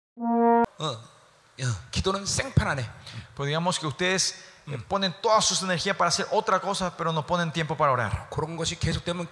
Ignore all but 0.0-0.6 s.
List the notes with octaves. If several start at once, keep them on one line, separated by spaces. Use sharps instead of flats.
A#3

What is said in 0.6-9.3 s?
어, 어, 기도는 생판하네. Pero digamos que ustedes eh, eh, ponen todas sus energías para hacer otra cosa, pero no ponen tiempo para orar.